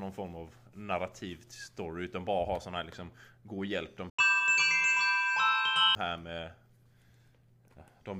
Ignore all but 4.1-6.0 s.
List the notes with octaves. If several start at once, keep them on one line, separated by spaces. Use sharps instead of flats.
B5 D6 G6 E7
E7
B5 D6 G6 D7
C7
E7
B5 D6 G6
A5 C6 E6
G7
A5 C6 E6 F#7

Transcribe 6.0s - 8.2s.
här med De